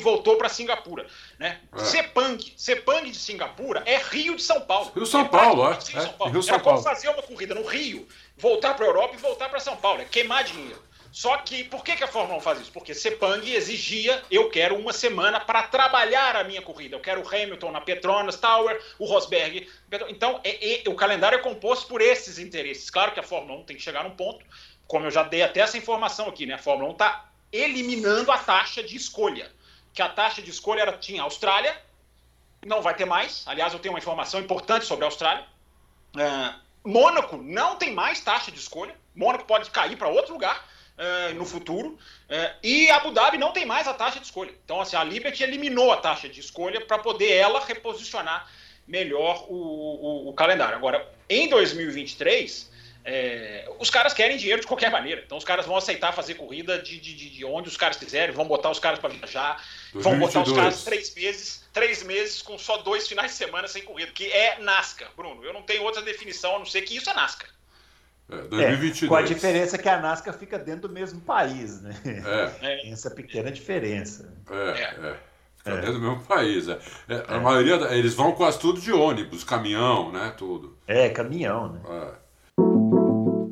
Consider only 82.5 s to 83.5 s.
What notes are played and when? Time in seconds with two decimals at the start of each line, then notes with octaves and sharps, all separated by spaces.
82.58 F#3 A3 E4
82.75 A2
82.92 F#3 A3 E4
83.08 A2
83.26 F#3 A3 E4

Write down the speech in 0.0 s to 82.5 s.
voltou para Singapura, né? É. Sepang, Sepang de Singapura é Rio de São Paulo. Rio São é Paulo, é. São Paulo. É. Rio São Era Paulo. como fazer uma corrida no Rio, voltar para a Europa e voltar para São Paulo, é queimar dinheiro. Só que por que, que a Fórmula 1 faz isso? Porque Sepang exigia, eu quero uma semana para trabalhar a minha corrida. Eu quero o Hamilton na Petronas Tower, o Rosberg. Então, é, é, o calendário é composto por esses interesses. Claro que a Fórmula 1 tem que chegar num ponto, como eu já dei até essa informação aqui, né? A Fórmula 1 está eliminando a taxa de escolha. Que a taxa de escolha era, tinha Austrália, não vai ter mais. Aliás, eu tenho uma informação importante sobre a Austrália. Uh, Mônaco não tem mais taxa de escolha. Mônaco pode cair para outro lugar uh, no futuro. Uh, e Abu Dhabi não tem mais a taxa de escolha. Então, assim, a Liberty eliminou a taxa de escolha para poder ela reposicionar melhor o, o, o, calendário. Agora, em 2023, é, os caras querem dinheiro de qualquer maneira. Então, os caras vão aceitar fazer corrida de, de, de onde os caras quiserem, vão botar os caras para viajar, 2022. vão botar os caras três meses, três meses com só dois finais de semana sem corrida, que é NASCAR, Bruno. Eu não tenho outra definição a não ser que isso é NASCAR. É, 2022. É, com a diferença que a NASCAR fica dentro do mesmo país, né? É. Tem essa pequena diferença. É, é. é. Fica é. dentro do mesmo país. É. é. A maioria, eles vão quase tudo de ônibus, caminhão, né? Tudo. É, caminhão, né?